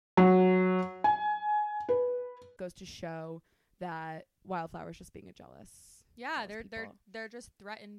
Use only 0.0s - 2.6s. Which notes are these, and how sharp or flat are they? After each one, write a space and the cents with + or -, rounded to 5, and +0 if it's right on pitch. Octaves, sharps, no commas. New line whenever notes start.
F#3 -5
G#5 +20
B4 -5